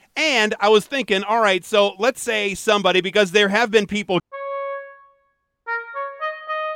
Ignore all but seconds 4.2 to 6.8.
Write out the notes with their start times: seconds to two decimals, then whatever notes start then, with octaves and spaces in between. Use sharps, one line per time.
4.33 C#5
5.67 A#4
5.95 C#5
6.21 D#5
6.48 D#5